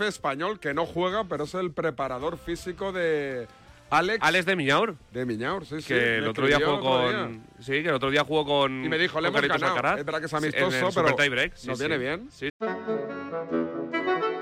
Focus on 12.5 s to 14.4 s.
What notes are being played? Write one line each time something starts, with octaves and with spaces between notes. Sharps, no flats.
A3
F#2 F#3
C#3 E3 A3
F#2 C#4
E3
E2
C#3 E3
F#2 E4
F#4
E3
A4